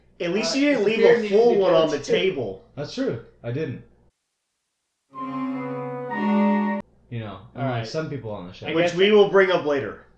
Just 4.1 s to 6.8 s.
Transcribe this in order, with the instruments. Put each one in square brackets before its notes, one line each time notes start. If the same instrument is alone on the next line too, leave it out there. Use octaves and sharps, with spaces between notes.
[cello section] C#3 C4 [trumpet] C6
[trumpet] B3
[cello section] G#3 D4 F#4 [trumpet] A#5